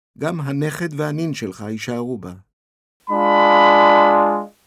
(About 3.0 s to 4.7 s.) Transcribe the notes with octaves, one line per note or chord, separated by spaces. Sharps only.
G#3 D4 F4 B5